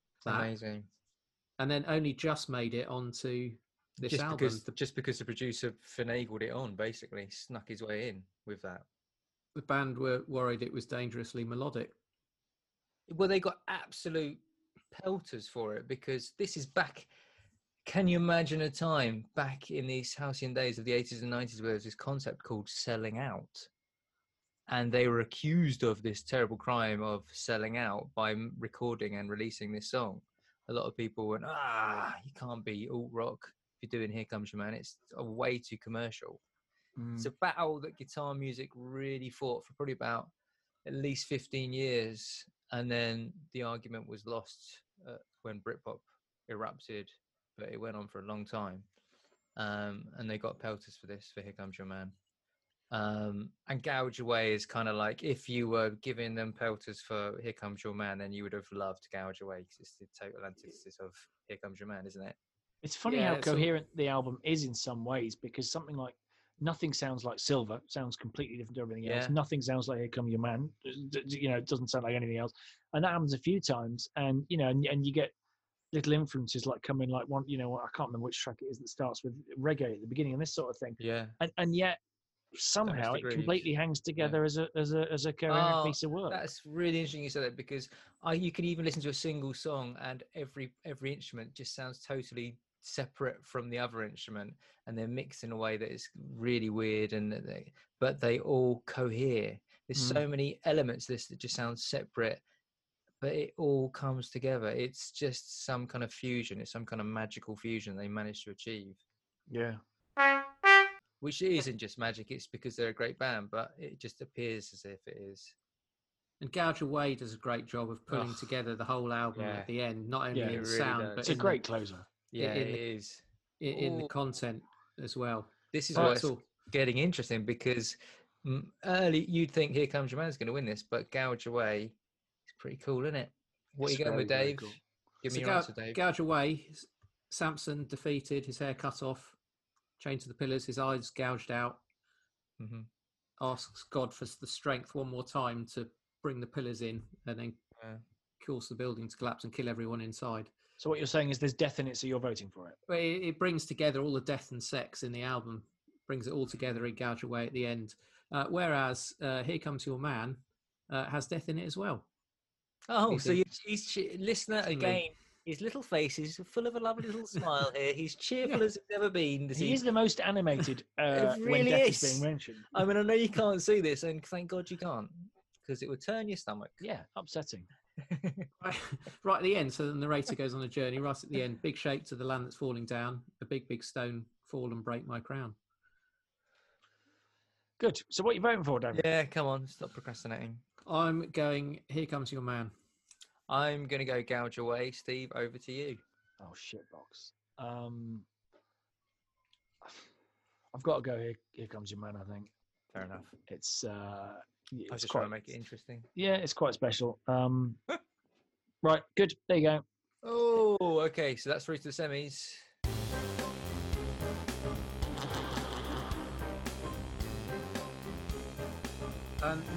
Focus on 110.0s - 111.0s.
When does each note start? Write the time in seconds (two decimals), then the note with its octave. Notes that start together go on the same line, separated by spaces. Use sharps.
110.18 C#4
110.65 G4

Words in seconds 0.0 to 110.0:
that, Amazing. And then only just made it onto this just album. because The, just because the producer finagled it on, basically snuck his way in with that. the band were worried it was dangerously melodic. Well, they got absolute pelters for it because this is back. Can you imagine a time back in these halcyon days of the 80s and 90s where there was this concept called selling out? And they were accused of this terrible crime of selling out by recording and releasing this song. A lot of people went, ah, you can't be alt rock if you're doing Here Comes Your Man. It's a way too commercial. Mm. It's a battle that guitar music really fought for probably about at least 15 years. And then the argument was lost uh, when Britpop erupted, but it went on for a long time. Um, and they got pelters for this, for Here Comes Your Man. Um, and Gouge Away is kind of like if you were giving them pelters for Here Comes Your Man, then you would have loved Gouge Away because it's the total antithesis of Here Comes Your Man, isn't it? It's funny Yeah, how it's all- coherent the album is in some ways because something like Nothing sounds like Silver, sounds completely different to everything else. Yeah. Nothing sounds like Here Come Your Man, you know, it doesn't sound like anything else. And that happens a few times. And, you know, and, and you get little influences like coming like one, you know, I can't remember which track it is that starts with reggae at the beginning and this sort of thing. Yeah. And, and yet somehow it completely hangs together as a as a as a coherent Oh, piece of work. That's really interesting you said that because I, you can even listen to a single song and every every instrument just sounds totally separate from the other instrument and they're mixed in a way that is really weird and they, but they all cohere. There's so mm. many elements to this that just sound separate, but it all comes together. It's just some kind of fusion. It's some kind of magical fusion they managed to achieve. Yeah.